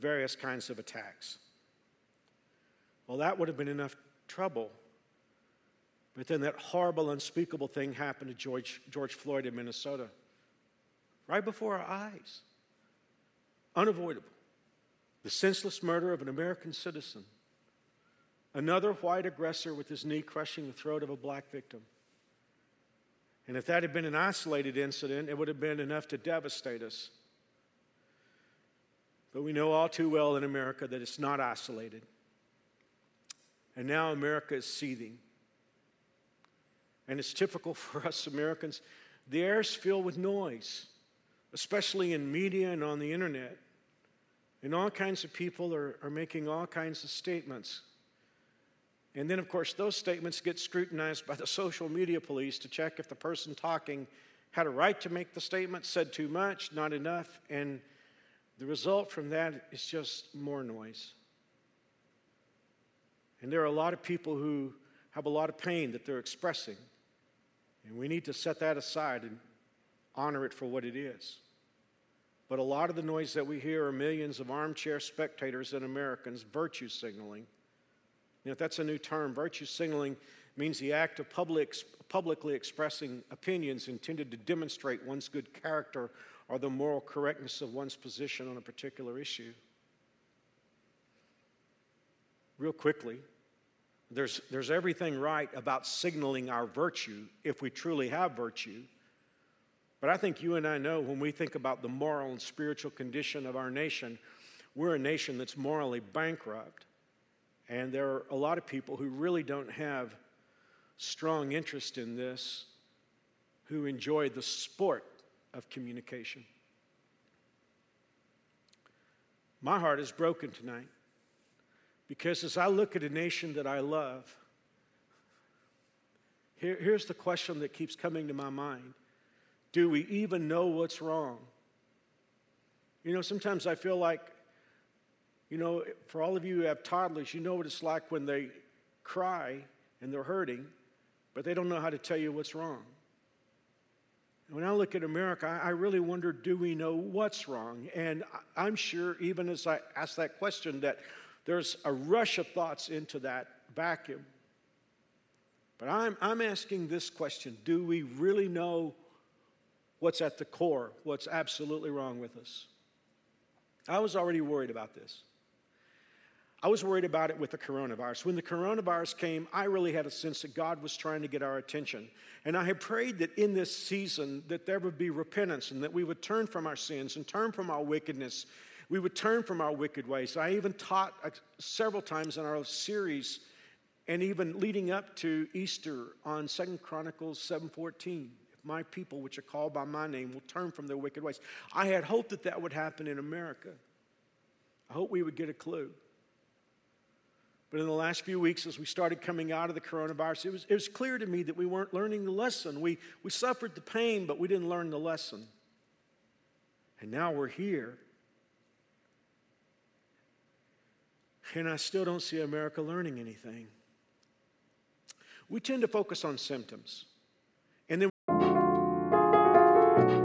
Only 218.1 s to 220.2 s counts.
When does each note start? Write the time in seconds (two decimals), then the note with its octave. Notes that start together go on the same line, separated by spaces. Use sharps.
218.28 F2 D3 G#3 F4
218.41 F#4
218.55 F4
219.12 F4 G#4
219.33 F4 G#4
219.45 F#4
219.54 F4 G#4
219.75 F#4 A4
219.96 B1 B2 F#3 A3 F#4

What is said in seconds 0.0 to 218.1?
various kinds of attacks. Well, that would have been enough trouble. But then that horrible, unspeakable thing happened to George, George Floyd in Minnesota, right before our eyes. Unavoidable. The senseless murder of an American citizen. Another white aggressor with his knee crushing the throat of a black victim. And if that had been an isolated incident, it would have been enough to devastate us. But we know all too well in America that it's not isolated. And now America is seething. And it's typical for us Americans. The air is filled with noise, especially in media and on the internet. And all kinds of people are, are making all kinds of statements. And then, of course, those statements get scrutinized by the social media police to check if the person talking had a right to make the statement, said too much, not enough, and the result from that is just more noise. And there are a lot of people who have a lot of pain that they're expressing. And we need to set that aside and honor it for what it is. But a lot of the noise that we hear are millions of armchair spectators and Americans virtue signaling. You know, that's a new term. Virtue signaling means the act of public, publicly expressing opinions intended to demonstrate one's good character or the moral correctness of one's position on a particular issue. Real quickly, there's, there's everything right about signaling our virtue if we truly have virtue. But I think you and I know when we think about the moral and spiritual condition of our nation, we're a nation that's morally bankrupt. And there are a lot of people who really don't have strong interest in this, who enjoy the sport of communication. My heart is broken tonight because as I look at a nation that I love, here, here's the question that keeps coming to my mind Do we even know what's wrong? You know, sometimes I feel like, you know, for all of you who have toddlers, you know what it's like when they cry and they're hurting, but they don't know how to tell you what's wrong. When I look at America, I really wonder do we know what's wrong? And I'm sure, even as I ask that question, that there's a rush of thoughts into that vacuum. But I'm, I'm asking this question Do we really know what's at the core, what's absolutely wrong with us? I was already worried about this. I was worried about it with the coronavirus. When the coronavirus came, I really had a sense that God was trying to get our attention. And I had prayed that in this season that there would be repentance and that we would turn from our sins and turn from our wickedness. We would turn from our wicked ways. I even taught uh, several times in our series and even leading up to Easter on Second Chronicles 7:14. If my people which are called by my name will turn from their wicked ways. I had hoped that that would happen in America. I hope we would get a clue. But in the last few weeks, as we started coming out of the coronavirus, it was, it was clear to me that we weren't learning the lesson. We, we suffered the pain, but we didn't learn the lesson. And now we're here. And I still don't see America learning anything. We tend to focus on symptoms. And then